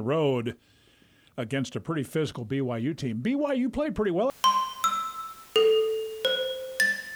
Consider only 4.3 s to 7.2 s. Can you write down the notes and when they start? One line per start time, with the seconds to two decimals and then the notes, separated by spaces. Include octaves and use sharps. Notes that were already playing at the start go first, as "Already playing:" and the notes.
4.44 C6
4.84 E6
5.56 A4
6.25 C5
6.80 A6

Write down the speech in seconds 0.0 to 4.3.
road against a pretty physical BYU team? BYU played pretty well